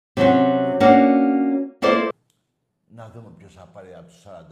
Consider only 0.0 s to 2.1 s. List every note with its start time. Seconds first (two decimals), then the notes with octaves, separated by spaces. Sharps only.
0.17 C3 F#3 C#4 F#4
0.80 A#3 C#4 D4 F#4 F5
1.82 A#3 E4 A4 C5 D5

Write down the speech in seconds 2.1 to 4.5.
Να δούμε ποιος θα πάρει από τους